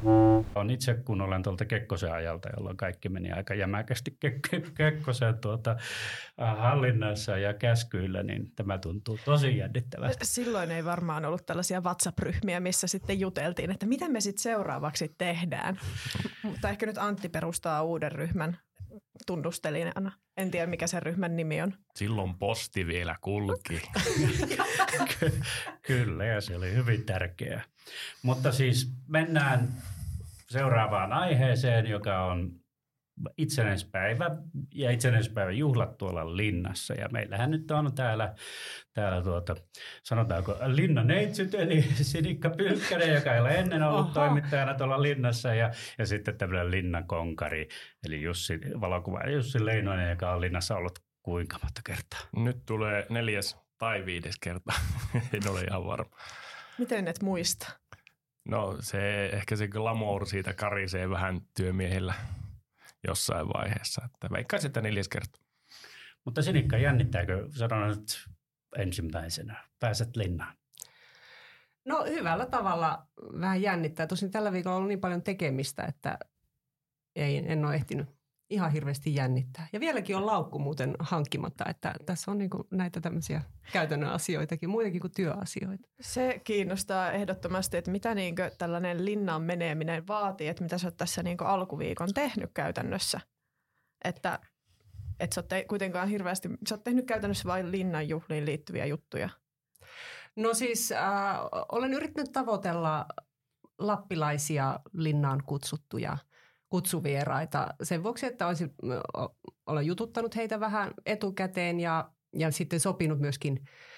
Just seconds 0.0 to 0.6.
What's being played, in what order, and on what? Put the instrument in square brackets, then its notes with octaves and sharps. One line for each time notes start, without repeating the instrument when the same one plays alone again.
[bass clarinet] A2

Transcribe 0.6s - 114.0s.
on itse, kun olen tuolta Kekkosen ajalta, jolloin kaikki meni aika jämäkästi Ke- Kekkosen tuota, hallinnassa ja käskyillä, niin tämä tuntuu tosi jännittävästi. Silloin ei varmaan ollut tällaisia WhatsApp-ryhmiä, missä sitten juteltiin, että mitä me sitten seuraavaksi tehdään. mutta ehkä nyt Antti perustaa uuden ryhmän tunnustelijana. En tiedä, mikä sen ryhmän nimi on. Silloin posti vielä kulki. Kyllä, ja se oli hyvin tärkeää. Mutta siis mennään seuraavaan aiheeseen, joka on itsenäispäivä ja itsenäispäivän juhlat tuolla linnassa. Ja meillähän nyt on täällä, täällä tuota, sanotaanko linnan neitsyt, eli Sinikka Pylkkänen, joka ei ole ennen ollut Oho. toimittajana tuolla linnassa, ja, ja sitten tämmöinen linnan konkari, eli Jussi, valokuva Jussi Leinonen, joka on linnassa ollut kuinka monta kertaa? Nyt tulee neljäs tai viides kerta, en ole ihan varma. Miten et muista? No se, ehkä se glamour siitä karisee vähän työmiehillä jossain vaiheessa. Että veikkaisin, että neljäs kerta. Mutta Sinikka, jännittääkö, sanon nyt ensimmäisenä, pääset linnaan? No hyvällä tavalla vähän jännittää. Tosin tällä viikolla on ollut niin paljon tekemistä, että ei, en ole ehtinyt ihan hirveästi jännittää. Ja vieläkin on laukku muuten hankkimatta, että tässä on niin näitä tämmöisiä käytännön asioitakin, muitakin kuin työasioita. Se kiinnostaa ehdottomasti, että mitä niin tällainen linnaan meneminen vaatii, että mitä sä oot tässä niin alkuviikon tehnyt käytännössä. Että, että sä oot te, kuitenkaan hirveästi, sä oot tehnyt käytännössä vain linnan juhliin liittyviä juttuja. No siis äh, olen yrittänyt tavoitella lappilaisia linnaan kutsuttuja– kutsuvieraita sen vuoksi, että olisin, olen jututtanut heitä vähän etukäteen ja, ja sitten sopinut myöskin